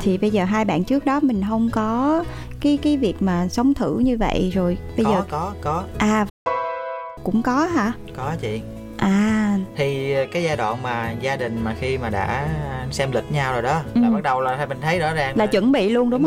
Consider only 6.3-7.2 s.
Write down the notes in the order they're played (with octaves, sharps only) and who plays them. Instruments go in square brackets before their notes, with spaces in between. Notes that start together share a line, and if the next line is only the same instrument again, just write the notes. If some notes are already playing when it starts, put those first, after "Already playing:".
[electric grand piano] B4 C5 E5 [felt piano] B5 C#6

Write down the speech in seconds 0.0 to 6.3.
thì bây giờ hai bạn trước đó mình không có cái cái việc mà sống thử như vậy rồi bây có, giờ có có à